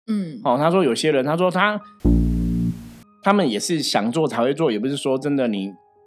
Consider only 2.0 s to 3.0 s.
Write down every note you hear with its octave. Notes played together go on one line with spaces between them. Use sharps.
A#1